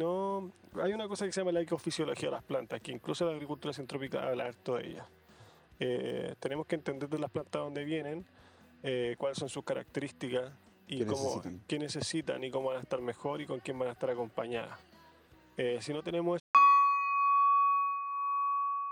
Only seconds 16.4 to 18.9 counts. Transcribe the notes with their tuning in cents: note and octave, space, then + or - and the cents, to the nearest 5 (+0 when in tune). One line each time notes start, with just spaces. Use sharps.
C#6 +25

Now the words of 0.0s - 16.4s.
no, hay una cosa que se llama la ecofisiología de las plantas, que incluso la agricultura sintrópica habla harto de ella. Eh, tenemos que entender de las plantas dónde vienen, eh, cuáles son sus características y ¿Qué cómo, necesitan? qué necesitan y cómo van a estar mejor y con quién van a estar acompañadas. Eh, si no tenemos